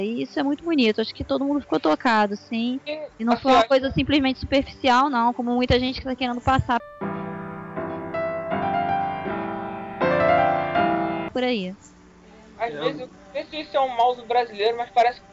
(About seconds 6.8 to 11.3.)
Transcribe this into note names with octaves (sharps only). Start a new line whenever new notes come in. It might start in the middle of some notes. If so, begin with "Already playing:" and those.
Already playing: D5
A1 G2 E3 G3
G1 F2 E3 G3
E5
G1 F2 D3 G3 F5
G5
F5
G5
B1 A2 G3
G1 F2 D3 F3 C5
D5
E5
F5
G5
B1 A2 E3 G3 F5